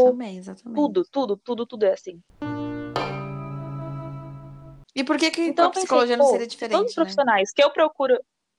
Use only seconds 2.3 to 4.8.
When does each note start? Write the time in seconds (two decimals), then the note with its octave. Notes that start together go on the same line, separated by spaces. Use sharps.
2.42 A#2 D4
2.96 C#3 G3 E4 D#6 D7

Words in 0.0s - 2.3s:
também, exatamente. Tudo, tudo, tudo, tudo é assim.